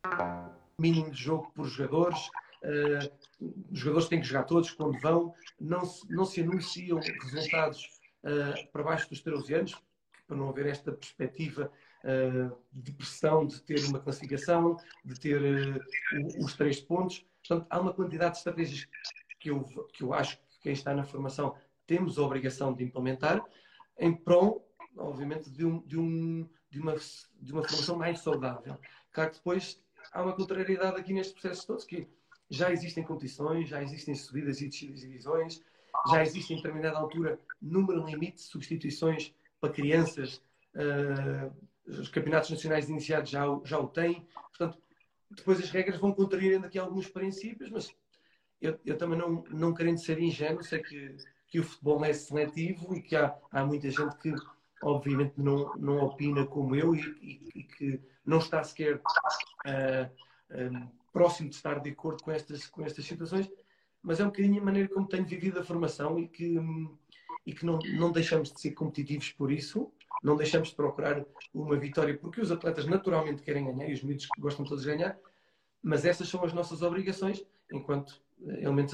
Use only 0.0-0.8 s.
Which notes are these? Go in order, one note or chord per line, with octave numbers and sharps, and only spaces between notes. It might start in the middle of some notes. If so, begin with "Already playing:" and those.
F#3
F3
F2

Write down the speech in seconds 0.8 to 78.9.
mínimo de jogo por jogadores, uh, os jogadores têm que jogar todos quando vão, não se, não se anunciam resultados para baixo dos 13 anos, para não haver esta perspectiva de pressão de ter uma classificação, de ter os três pontos. Portanto, há uma quantidade de estratégias que eu, que eu acho que quem está na formação temos a obrigação de implementar em prol, obviamente, de, um, de, um, de, uma, de uma formação mais saudável. Claro que depois há uma contrariedade aqui nestes processos todos, que já existem competições, já existem subidas e descidas de divisões, já existe em determinada altura número limite de substituições para crianças, uh, os campeonatos nacionais iniciados já, já o têm, portanto, depois as regras vão contrariando aqui alguns princípios, mas eu, eu também não, não querendo ser ingênuo, sei que, que o futebol é seletivo e que há, há muita gente que, obviamente, não, não opina como eu e, e, que não está sequer uh, ah, um, ah, próximo de estar de acordo com estas, com estas situações, mas é um bocadinho a maneira como tenho vivido a formação e que, e que não, não deixamos de ser competitivos por isso, não deixamos de procurar uma vitória, porque os atletas naturalmente querem ganhar e os miúdos gostam todos de ganhar, mas essas são as nossas obrigações enquanto elementos